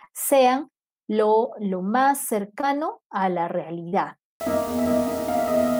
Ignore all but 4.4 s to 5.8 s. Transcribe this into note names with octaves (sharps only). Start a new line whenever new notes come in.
E5
A#3 D#5
E2
E5
A#3 D#5
A#3 E5
A#3 F5
E5
E2 D#5
E5